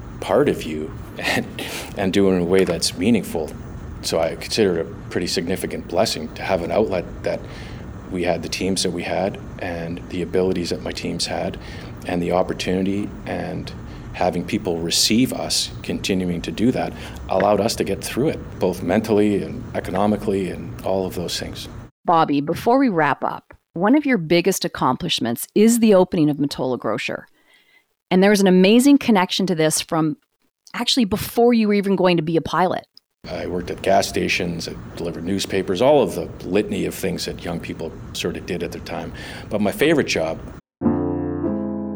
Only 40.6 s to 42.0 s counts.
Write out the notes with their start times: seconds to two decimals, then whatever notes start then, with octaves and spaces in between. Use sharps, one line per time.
40.81 F2 D3 F3
41.43 G#3 C4 E4